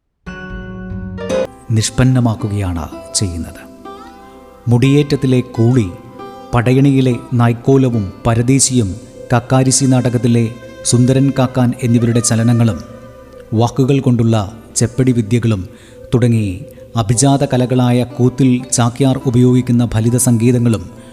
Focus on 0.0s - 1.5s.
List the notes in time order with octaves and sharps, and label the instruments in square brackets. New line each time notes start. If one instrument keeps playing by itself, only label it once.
[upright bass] D3 [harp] F#3 F#6 E7
[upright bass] A1
D2 G2
[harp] A#4 D5
[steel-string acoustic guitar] D#2 G#4 C5 [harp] B4 E5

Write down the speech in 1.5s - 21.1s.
നിഷ്പന്നമാക്കുകയാണ് ചെയ്യുന്നത്. മുടിയേറ്റത്തിലെ കൂളി പടയണിയിലെ നൈക്കോലവും പരദേശിയും കക്കാരിശി നാടകത്തിലെ സുന്ദരൻ കാക്കാൻ എന്നിവരുടെ ചലനങ്ങളും വാക്കുകൾ കൊണ്ടുള്ള ചെപ്പടി വിദ്യകളും തുടങ്ങി അഭിജാത കലകളായ കൂത്തിൽ ചാക്യാർ ഉപയോഗിക്കുന്ന ഫലിത സംഗീതങ്ങളും